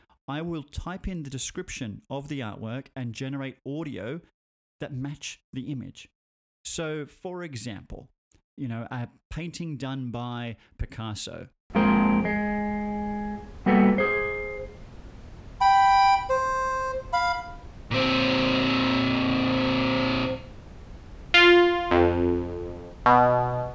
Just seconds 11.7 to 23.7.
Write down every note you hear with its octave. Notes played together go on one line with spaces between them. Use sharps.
F2 F3 G#3 A#3 A#4 C5
G#3
G3 A#3 B3 F#4 A4 B4
G#4 C5
G5 B5
C5
F5 B5
A#2 C4
F4
F2
B2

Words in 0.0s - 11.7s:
I will type in the description of the artwork and generate audio that match the image. So, for example, you know, a painting done by Picasso.